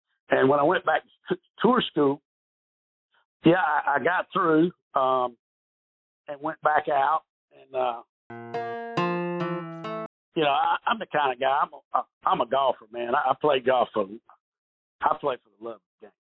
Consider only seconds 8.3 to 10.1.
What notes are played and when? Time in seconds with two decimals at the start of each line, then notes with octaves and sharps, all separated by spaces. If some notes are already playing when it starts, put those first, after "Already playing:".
Already playing: A#2
8.54 A#3
8.97 F3
9.40 E3
9.84 A3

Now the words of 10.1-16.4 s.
you know, I, I'm the kind of guy. I'm a, I'm a golfer, man. I, I play golf for I play for the love of the game.